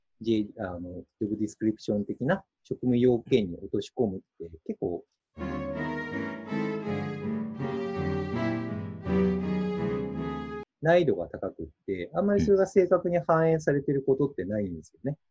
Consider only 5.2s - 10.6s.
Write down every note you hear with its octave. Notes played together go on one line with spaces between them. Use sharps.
D#2 D3 G3 C4 F4 C#5
D#3 G#3 B3 E4 A#4
G2 E3 A3 C#4
D#3 G#3 C4 E4 A4
G2 D3 F3 G#3 G#4
A2 E3 G3
F#2 C#3 F3 A#3 G4
F2 D3 F#3
A#2 G3 C4 E4
G2 E3 G#3
E2 C#3 F#3 B3 E4 G4
F#2 D#3 G3 G#4
D2 C3 E3 G3 C4
D2 C3 E3 A3 G#4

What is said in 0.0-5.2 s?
J、あの、ジョブディスクリプション的な職務要件に落とし込むって結構